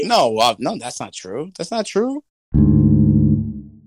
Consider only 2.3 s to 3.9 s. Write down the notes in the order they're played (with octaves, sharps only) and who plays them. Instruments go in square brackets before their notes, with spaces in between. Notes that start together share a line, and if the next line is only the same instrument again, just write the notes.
[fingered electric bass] D2 G#2